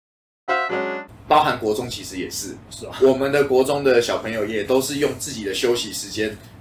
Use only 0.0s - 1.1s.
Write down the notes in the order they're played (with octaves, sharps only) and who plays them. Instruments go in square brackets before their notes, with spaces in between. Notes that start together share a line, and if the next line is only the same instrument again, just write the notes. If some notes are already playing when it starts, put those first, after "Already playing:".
[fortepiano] F#4 C5 F5 [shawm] E5
[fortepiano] F#3 G#3 C#4 [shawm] D4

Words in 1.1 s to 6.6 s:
包含国中其实也是，是啊，我们的国中的小朋友也都是用自己的休息时间，